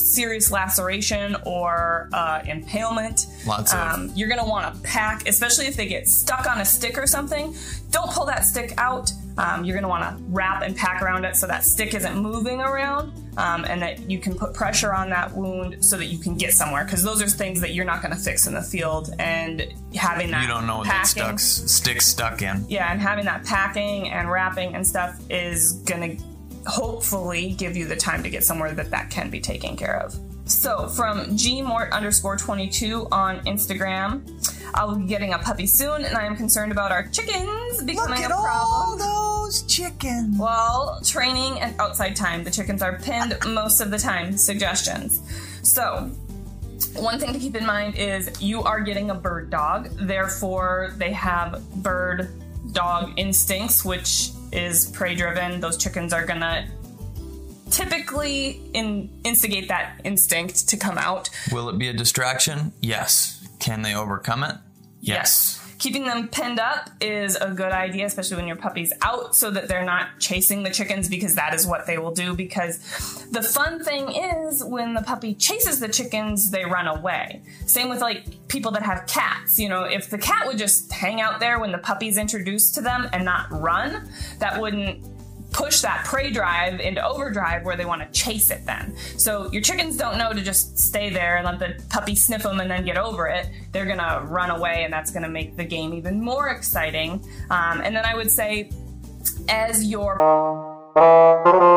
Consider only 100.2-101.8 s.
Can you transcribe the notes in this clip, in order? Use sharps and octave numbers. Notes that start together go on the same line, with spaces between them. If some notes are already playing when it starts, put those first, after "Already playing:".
Already playing: D#3
D#3
E3
F3
F#3
F3